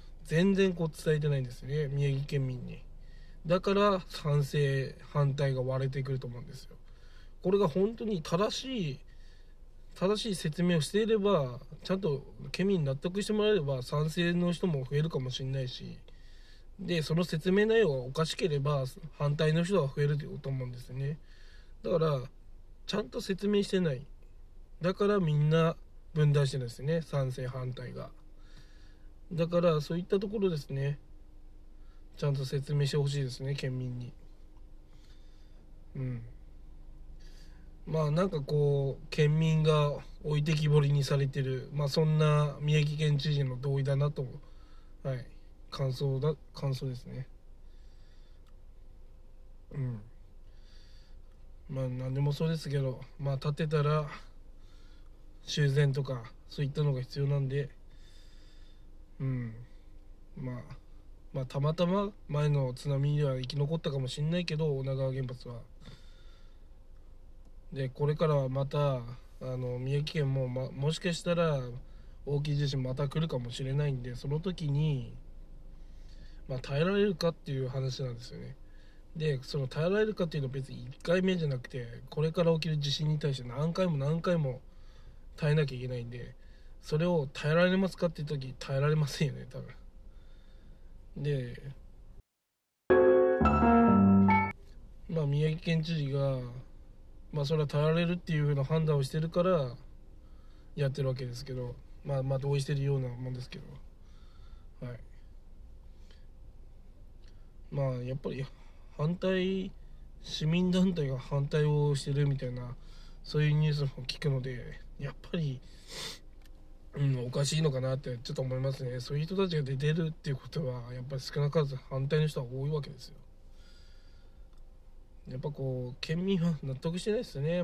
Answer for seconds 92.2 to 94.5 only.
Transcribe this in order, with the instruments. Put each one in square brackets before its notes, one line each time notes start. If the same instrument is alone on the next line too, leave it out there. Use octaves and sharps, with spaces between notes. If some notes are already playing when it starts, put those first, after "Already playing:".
[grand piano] C4 F#4 A4 G#6
D2 E6
A#3
G2
A5 C#7